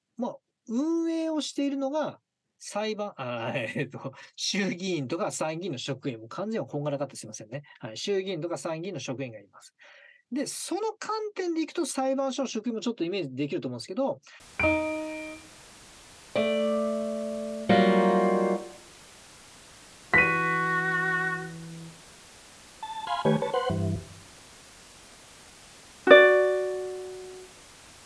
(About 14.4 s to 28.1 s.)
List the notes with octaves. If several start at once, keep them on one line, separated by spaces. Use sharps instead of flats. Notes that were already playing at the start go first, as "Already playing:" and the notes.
D#4 D7
A3 D5
F#3 G3 A#3 D#4 F4 F#4
E3 F#4 B6 D#7
A5
F5 G#5 B5 C6
D#3 A3 G4 B4 C#5 G#5
B4 C#5 A5
B4 C5 F#5 C6
G2 E3
F#4 D5